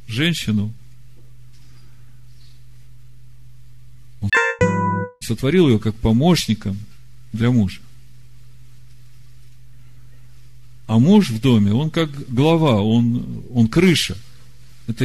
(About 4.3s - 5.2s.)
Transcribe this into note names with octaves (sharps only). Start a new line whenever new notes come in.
A#4 C5 A5
G#2 F3 G3 B4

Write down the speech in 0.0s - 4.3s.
женщину, Он